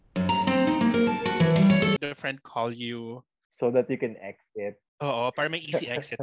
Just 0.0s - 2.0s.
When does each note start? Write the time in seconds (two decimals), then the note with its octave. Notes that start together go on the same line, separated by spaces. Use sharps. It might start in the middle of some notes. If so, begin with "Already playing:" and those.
0.16 F#2
0.29 A#5
0.47 C4
0.67 D#4
0.81 A#3
0.94 A#4
1.07 A5
1.25 F#4
1.40 E3
1.56 G3
1.70 C#5
1.82 A4